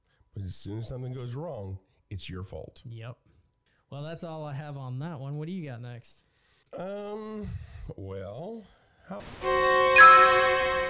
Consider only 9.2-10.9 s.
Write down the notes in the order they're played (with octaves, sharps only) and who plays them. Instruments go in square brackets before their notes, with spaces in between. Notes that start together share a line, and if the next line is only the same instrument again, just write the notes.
[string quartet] F#4 C5
[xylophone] E6 G#6 D#7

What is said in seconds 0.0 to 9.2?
But as soon as something goes wrong, it's your fault. Yep. Well, that's all I have on that one. What do you got next? Um. Well, how